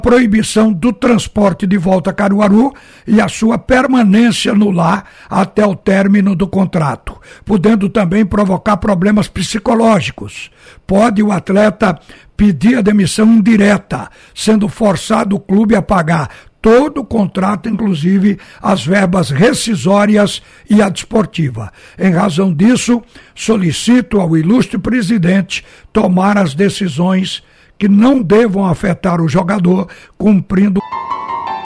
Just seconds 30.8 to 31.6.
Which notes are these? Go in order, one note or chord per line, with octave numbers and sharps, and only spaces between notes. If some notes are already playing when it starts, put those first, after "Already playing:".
Already playing: A5 B5
A#5 C6
B5 C#6
A#5 C6
G5 A5